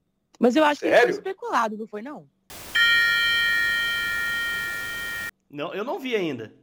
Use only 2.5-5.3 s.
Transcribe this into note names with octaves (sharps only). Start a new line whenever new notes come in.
F6 A6 A#6 D7 G7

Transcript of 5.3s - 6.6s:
Não, eu não vi ainda.